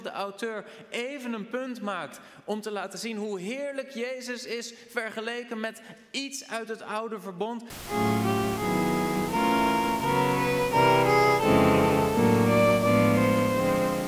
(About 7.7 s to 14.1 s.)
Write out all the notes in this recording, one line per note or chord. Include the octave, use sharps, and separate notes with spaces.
A2 F#3 A3 C#4 F4 G#4
G4
D#3 F#3 B3 E4 G#4
E3 A3 C#4 F4 A#4
C#3 F#3 B3 A#4
B4
C3 E3 G3 A#4
G#4
F2 C#3 E3 G#3 C4 A4
A2 F#3 A#3 D4
D5
A2 F3 G#3 B3 D4 D5
C5
D3 F3 G#3 C4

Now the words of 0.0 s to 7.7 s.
de auteur even een punt maakt om te laten zien hoe heerlijk Jezus is vergeleken met iets uit het oude verbond.